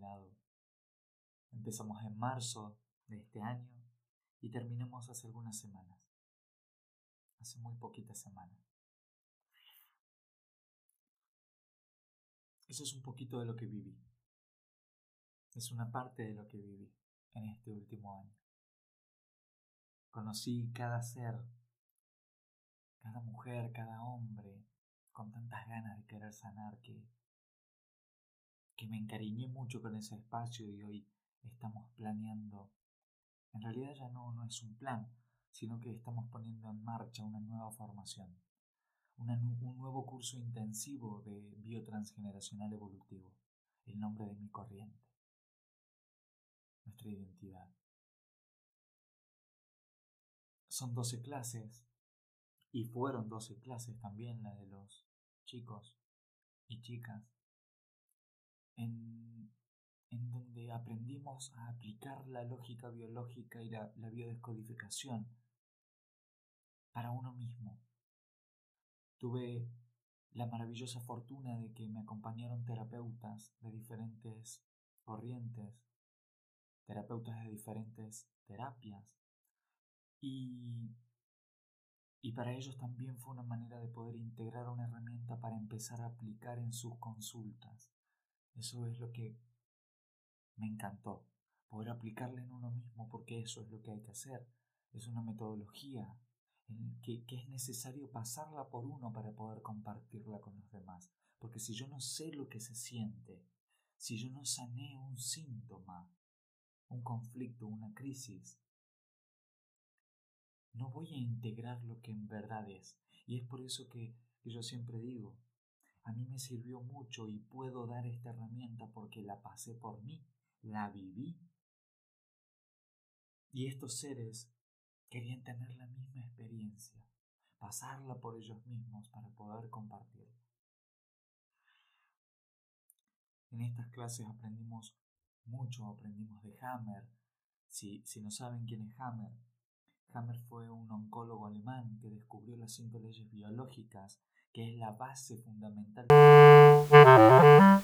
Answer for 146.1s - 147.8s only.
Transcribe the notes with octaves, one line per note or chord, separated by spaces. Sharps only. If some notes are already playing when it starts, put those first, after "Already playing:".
Already playing: D3
D3
C3
A2
C3
F3
D3
G3